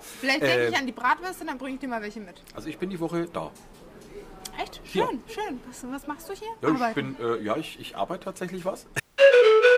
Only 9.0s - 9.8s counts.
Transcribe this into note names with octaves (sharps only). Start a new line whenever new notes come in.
C#5
B4
A4
B4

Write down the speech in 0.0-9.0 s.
Vielleicht Äh, denke ich an die Bratwürste, dann bringe ich dir mal welche mit. Also ich bin die Woche da. Echt? Schön, schön. Was, was machst du hier? Ja, ich bin, äh, ja, ich, ich arbeite tatsächlich was.